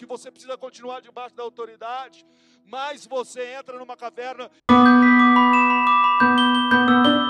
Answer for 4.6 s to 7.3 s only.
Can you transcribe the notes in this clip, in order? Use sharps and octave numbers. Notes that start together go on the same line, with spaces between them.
B3 D6
G6
B6
D6
B5
E7
B5
D6
B5
B3 G6
G7
G7
B3 G6
B3 E6
D4 G7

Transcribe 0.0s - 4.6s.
você precisa continuar debaixo da autoridade, mas você entra numa caverna